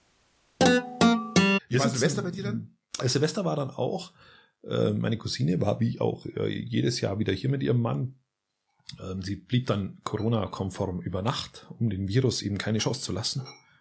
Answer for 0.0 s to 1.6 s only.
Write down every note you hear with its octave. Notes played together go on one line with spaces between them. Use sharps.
C4
B3
A#3
G3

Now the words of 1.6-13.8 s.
Wie war Silvester bei dir dann? Silvester war dann auch, meine Cousine war wie auch äh, jedes Jahr wieder hier mit ihrem Mann. Ähm, sie blieb dann Corona-konform über Nacht, um den Virus eben keine Chance zu lassen,